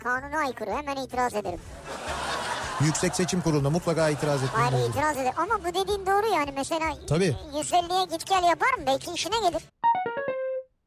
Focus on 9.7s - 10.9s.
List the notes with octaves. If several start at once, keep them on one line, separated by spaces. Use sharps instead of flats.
A#5
F#5
A#4
C#5
C5